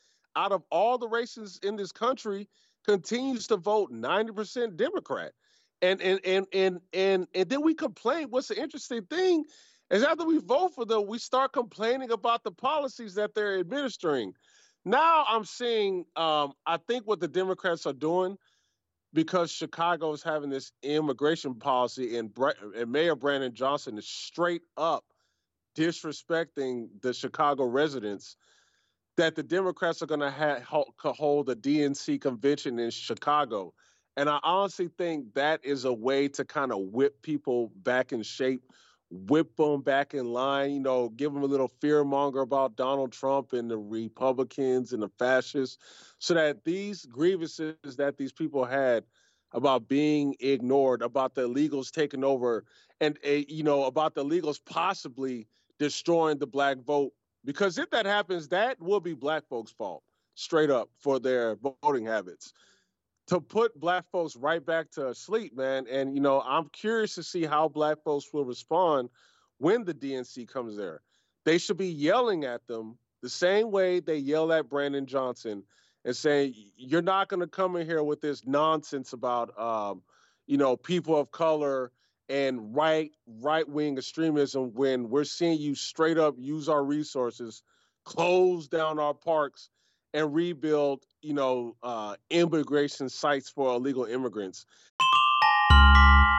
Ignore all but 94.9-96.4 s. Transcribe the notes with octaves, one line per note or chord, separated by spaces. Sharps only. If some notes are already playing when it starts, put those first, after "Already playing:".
C6 E7 G7
D6 F7
G#5 A5 A#6
C#2 C6 F6 F#7
C6 D6 B6